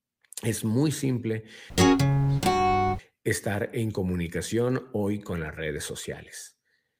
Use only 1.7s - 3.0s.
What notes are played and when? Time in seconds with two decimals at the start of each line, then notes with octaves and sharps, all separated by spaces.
1.78 C#4 F#4 G#4 A#4
1.99 C#3
2.43 G2 F#4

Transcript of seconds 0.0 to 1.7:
es muy simple